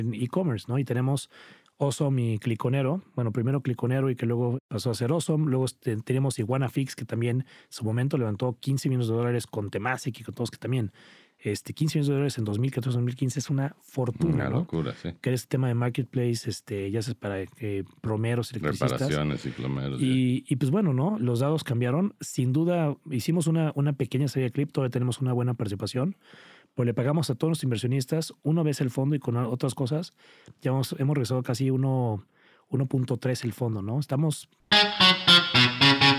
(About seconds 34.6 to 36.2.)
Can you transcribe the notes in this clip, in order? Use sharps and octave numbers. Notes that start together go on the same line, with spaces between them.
G#3
F#3
F3
B2
C#3
C#3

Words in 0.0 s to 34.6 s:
en e-commerce, ¿no? Y tenemos Awesome y Cliconero, bueno, primero Cliconero y que luego pasó a ser Awesome, luego este, tenemos Iguana Fix, que también en su momento levantó 15 millones de dólares con Temasic y con todos que también, este, 15 millones de dólares en 2014-2015 es una fortuna, Una ¿no? locura, sí. Que es tema de marketplace, este, ya sabes, para eh, plomeros, electricistas. Reparaciones y plomeros. Y, y, pues bueno, ¿no? Los dados cambiaron. Sin duda, hicimos una, una pequeña serie de clip, todavía tenemos una buena participación. Pues le pagamos a todos los inversionistas una vez el fondo y con otras cosas. Ya hemos, hemos regresado casi uno- 1.3 el fondo, ¿no? Estamos